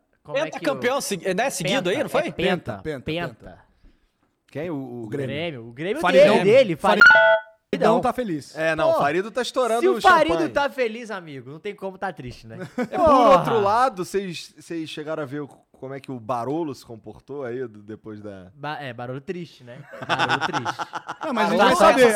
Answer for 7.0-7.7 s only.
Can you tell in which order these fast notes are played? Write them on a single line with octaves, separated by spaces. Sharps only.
F6 F#6 A5 E5